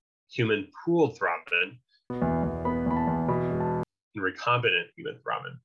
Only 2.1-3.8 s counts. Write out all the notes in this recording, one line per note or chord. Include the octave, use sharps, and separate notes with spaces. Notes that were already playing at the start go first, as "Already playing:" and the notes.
Already playing: B2 B3
E2
E2
B3 B5
E2 B5
A5
E2
B2 B5
E1
A5